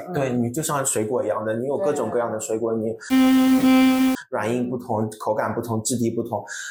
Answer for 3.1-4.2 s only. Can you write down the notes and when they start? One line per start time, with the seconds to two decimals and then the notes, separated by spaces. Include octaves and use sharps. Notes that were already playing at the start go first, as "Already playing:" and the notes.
Already playing: C4
3.61 C4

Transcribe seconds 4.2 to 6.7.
软硬不同，口感不同，质地不同，